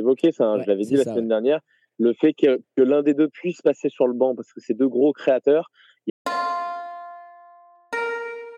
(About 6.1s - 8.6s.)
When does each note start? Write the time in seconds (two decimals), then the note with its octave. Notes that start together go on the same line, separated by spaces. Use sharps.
6.26 F4
7.93 A#4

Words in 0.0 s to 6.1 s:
évoqué. Enfin, ouais, je l'avais dit la ça, semaine ouais. dernière le fait que, que l'un des deux puisse passer sur le banc parce que c'est deux gros créateurs. Il